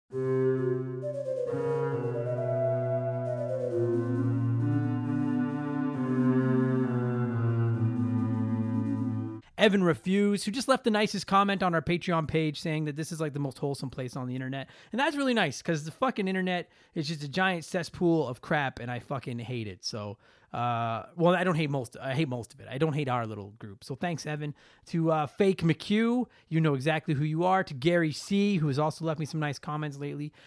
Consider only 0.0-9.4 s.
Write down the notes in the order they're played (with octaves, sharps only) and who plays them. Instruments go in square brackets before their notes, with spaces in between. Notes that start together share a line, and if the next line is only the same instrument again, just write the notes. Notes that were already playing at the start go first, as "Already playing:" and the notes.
[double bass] C3 [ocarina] G4
[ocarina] F#4
D5
C#5
C5
B4
[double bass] C#3 [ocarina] A#4
[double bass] B2 [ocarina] A#4
[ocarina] A#4
D5
D#5
E5
D#5
D5
C5
B4
[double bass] A#2 [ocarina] F4
[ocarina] C4
C#4
[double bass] D3 [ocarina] D4
[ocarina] C#4
B3
[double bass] D3 [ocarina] B3
[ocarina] C4
[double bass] C3 [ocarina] B3
[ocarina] A#3
[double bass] B2
A#2
[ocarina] A#3
[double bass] A2 [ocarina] B3
[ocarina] B3
C4
B3
A#3
B3
C#4
C#4
C4
[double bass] A2